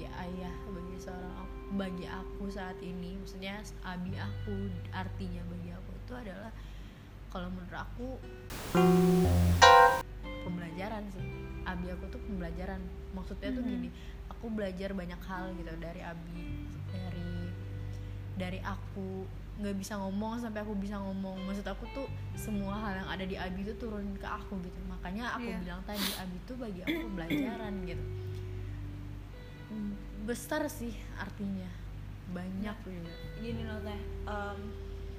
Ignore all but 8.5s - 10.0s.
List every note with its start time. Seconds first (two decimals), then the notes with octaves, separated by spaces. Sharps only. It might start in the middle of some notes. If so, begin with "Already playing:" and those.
8.75 F3 F#4
9.25 F2
9.62 B4 C5 F5 G5 A#5